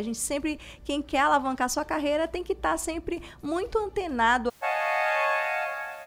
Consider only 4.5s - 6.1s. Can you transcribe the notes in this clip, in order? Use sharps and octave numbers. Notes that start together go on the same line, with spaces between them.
C#5 D#5 F5 F#5 G#5 A5